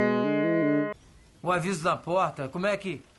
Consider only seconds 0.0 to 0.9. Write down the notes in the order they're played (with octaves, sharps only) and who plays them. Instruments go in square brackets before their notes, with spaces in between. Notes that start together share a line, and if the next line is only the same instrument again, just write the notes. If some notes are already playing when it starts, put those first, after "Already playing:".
Already playing: [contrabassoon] B2 [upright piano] G#3
[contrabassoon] D3
E3
D3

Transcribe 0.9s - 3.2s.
O aviso na porta, como é que.